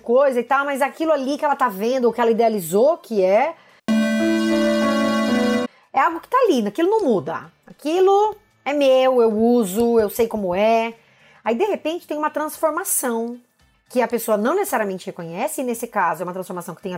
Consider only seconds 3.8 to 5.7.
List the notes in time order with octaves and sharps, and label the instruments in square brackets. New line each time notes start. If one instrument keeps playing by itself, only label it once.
[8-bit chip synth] A3 [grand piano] D4
[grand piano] E4
D4
C#4
C#4
B3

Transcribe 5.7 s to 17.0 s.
É algo que tá ali, aquilo não muda. Aquilo é meu, eu uso, eu sei como é. Aí de repente tem uma transformação que a pessoa não necessariamente reconhece, e nesse caso é uma transformação que tem a